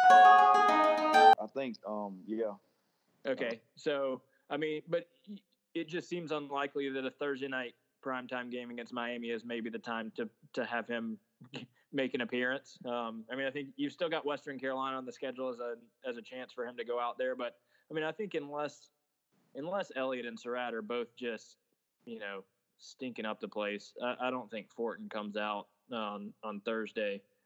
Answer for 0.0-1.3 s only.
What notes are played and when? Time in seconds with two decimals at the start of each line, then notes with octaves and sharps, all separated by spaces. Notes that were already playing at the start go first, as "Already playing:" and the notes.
Already playing: F#5
0.10 C#5
0.25 G#4
0.38 G#4
0.54 G#4
0.68 D#4
0.84 D#4
0.97 D#4
1.13 A4 G5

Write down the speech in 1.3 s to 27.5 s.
I think. Um, yeah. Okay, so I mean, but it just seems unlikely that a Thursday night primetime game against Miami is maybe the time to to have him make an appearance. Um, I mean, I think you've still got Western Carolina on the schedule as a as a chance for him to go out there, but I mean, I think unless unless Elliott and Surratt are both just you know stinking up the place, I, I don't think Fortin comes out on on Thursday.